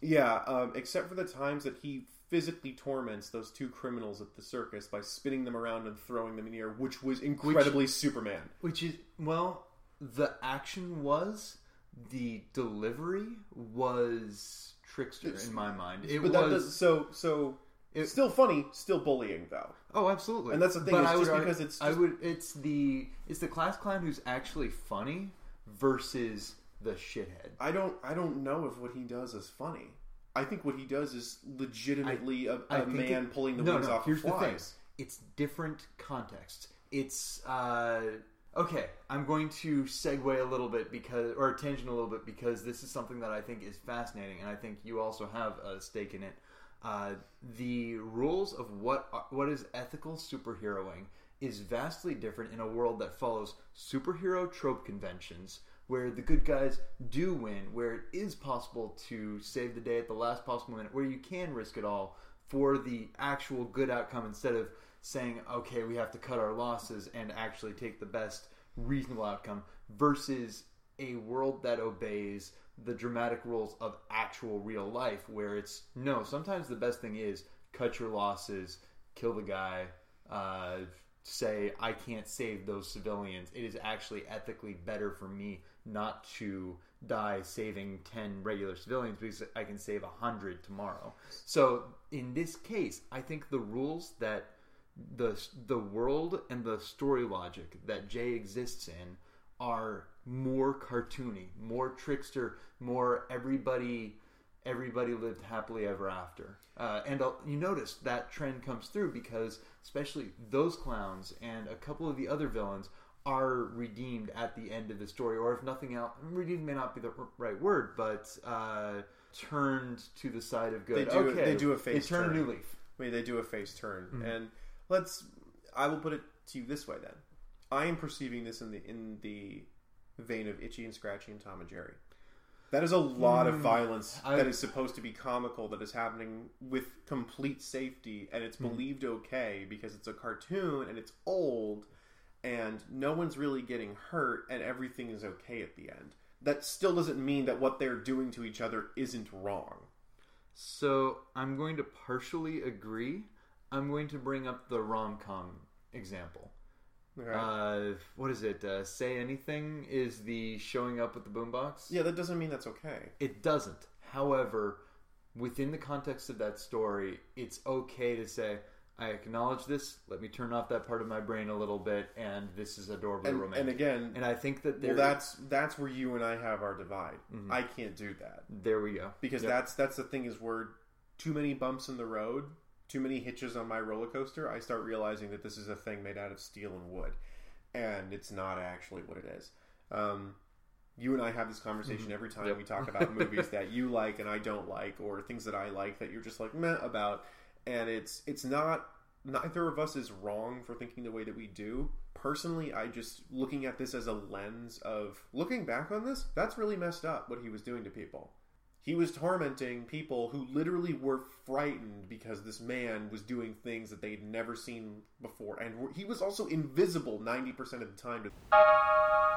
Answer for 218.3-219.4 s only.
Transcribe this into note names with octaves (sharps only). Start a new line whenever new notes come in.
D#5 G#5 C#6 D#6 F6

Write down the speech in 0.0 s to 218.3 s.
Yeah, um, except for the times that he physically torments those two criminals at the circus by spinning them around and throwing them in the air, which was incredibly Superman. Which is well, the action was the delivery was trickster in my mind. It But was that does, so so. It- still funny, still bullying though. oh absolutely, And that's the thing, But it's I just would because it's I would it's the it's the class clown who's actually funny versus the shithead. I don't I don't know if what he does is funny. I think what he does is legitimately a I a think man it- pulling the no, wings no, off here's of the thing. flies. It's different contexts. It's uh, okay. I'm going to segue a little bit because, or tangent a little bit because this is something that I think is fascinating, and I think you also have a stake in it. Uh, the rules of what what is ethical superheroing is vastly different in a world that follows superhero trope conventions where the good guys do win, where it is possible to save the day at the last possible minute, where you can risk it all for the actual good outcome instead of saying, okay, we have to cut our losses and actually take the best reasonable outcome versus a world that obeys the dramatic rules of actual real life where it's no sometimes the best thing is cut your losses kill the guy uh, say i can't save those civilians. It is actually ethically better for me not to die saving 10 regular civilians because i can save 100 tomorrow. So in this case i think the rules that the the world and the story logic that Jay exists in are more cartoony, more trickster, more everybody everybody lived happily ever after. Uh, and uh, you notice that trend comes through because especially those clowns and a couple of the other villains are redeemed at the end of the story, or if nothing else, redeemed may not be the right word, but uh, turned to the side of good. They do- okay, they do a They face turn a new leaf. I mean, they do a face turn, Mm-hmm. and let's. I will put it to you this way then. I am perceiving this in the in the vein of Itchy and Scratchy and Tom and Jerry. That is a lot of violence Hmm. I- that is supposed to be comical that is happening with complete safety, and it's Hmm. believed okay because it's a cartoon and it's old, and no one's really getting hurt, and everything is okay at the end. That still doesn't mean that what they're doing to each other isn't wrong. So I'm going to partially agree. I'm going to bring up the rom com example. Okay? Uh, what is it? Uh, Say anything is the showing up with the boombox. yeah, that doesn't mean that's okay. It doesn't. However, within the context of that story, it's okay to say, "I acknowledge this. Let me turn off that part of my brain a little bit, and this is adorably And, romantic." and again, And I think that there, Well, that's that's where you and I have our divide. I can't do that there we go. because Yep. that's that's the thing is where too many bumps in the road, too many hitches on my roller coaster. I start realizing that this is a thing made out of steel and wood, and it's not actually what it is. Um, you and I have this conversation every time Yep. we talk about movies that you like and I don't like, or things that I like that you're just like meh about, and it's it's not. Neither of us is wrong for thinking the way that we do. Personally, I just looking at this as a lens of looking back on this. That's really messed up what he was doing to people. He was tormenting people who literally were frightened because this man was doing things that they'd never seen before, and he was also invisible ninety percent of the time to